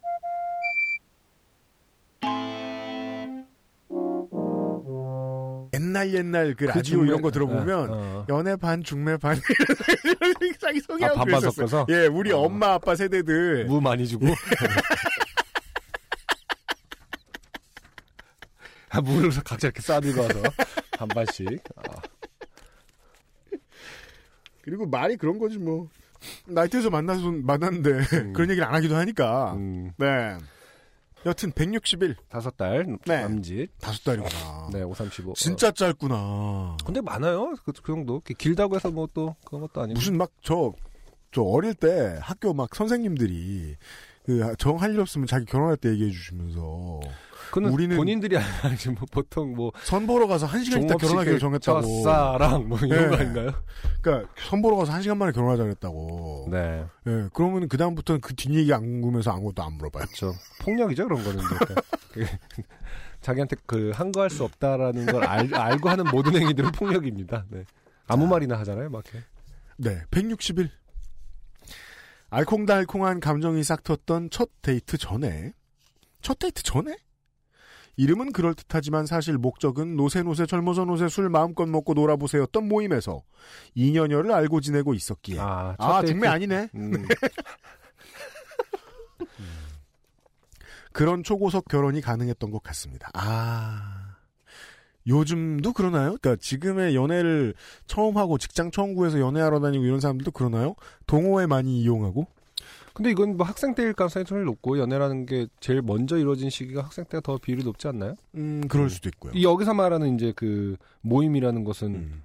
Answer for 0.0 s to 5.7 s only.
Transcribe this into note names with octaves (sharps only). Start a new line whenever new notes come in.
F5
F5
D7
A3 C4 E4 G#5 C6
F#3 C#4 D#4 F4
A#2 F3 G3 G#3 A#3 D#4
C3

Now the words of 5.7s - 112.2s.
옛날 옛날 그그 라디오 중매- 이런 거 들어보면 예, 어. 연애 반 중매 반 자기 소개하고 아, 반반. 섞어서? 예, 우리 어. 엄마 아빠 세대들 무 많이 주고. 아, 무를 각자 이렇게 싸들고 와서 반반씩. 아, 그리고 말이 그런 거지 뭐 나이트에서 만나서 만났는데 그런 얘기를 안 하기도 하니까 음, 네 여튼 160일 다섯 달 네. 남짓. 다섯 달이구나 네, 535. 진짜 짧구나 근데 많아요. 그, 그 정도. 길다고 해서 뭐 또 그런 것도 아니고. 무슨 막 저저 어릴 때 학교 막 선생님들이 그 정할 일 없으면 자기 결혼할 때 얘기해 주시면서 우리는- 본인들이 아니지 뭐 보통 뭐 선 보러 가서 한 시간 있다 결혼하기로 그 정했다고 첫사랑 뭐 이런 네. 거 아닌가요? 그러니까 선 보러 가서 한 시간 만에 결혼하자 그랬다고 네. 예, 그러면 그 다음부터는 그 뒷얘기 안 궁금해서 아무것도 안 물어봐요. 그렇죠. 폭력이죠 그런 거는. 이제. 그, 자기한테 그 한 거 할 수 없다라는 걸 알, 알고 하는 모든 행위들은 폭력입니다. 네. 아무 말이나 하잖아요, 막. 이렇게. 네, 160일. 알콩달콩한 감정이 싹 텄던 첫 데이트 전에, 첫 데이트 전에? 이름은 그럴듯하지만 사실 목적은 노세노세 젊어서 노세 술 마음껏 먹고 놀아보세였던 모임에서 2년여를 알고 지내고 있었기에. 아, 첫 아. 중매 아니네. 음, 그런 초고속 결혼이 가능했던 것 같습니다. 아. 요즘도 그러나요? 그러니까 지금의 연애를 처음 하고 직장 처음 구해서 연애하러 다니고 이런 사람들도 그러나요? 동호회 많이 이용하고? 근데 이건 뭐 학생 때일 가능성이 제일 높고 연애라는 게 제일 먼저 이루어진 시기가 학생 때가 더 비율이 높지 않나요? 음, 그럴 수도 있고요. 이 여기서 말하는 이제 그 모임이라는 것은 음.